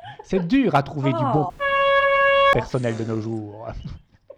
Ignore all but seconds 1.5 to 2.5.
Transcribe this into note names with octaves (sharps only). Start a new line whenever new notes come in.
C#5
C#5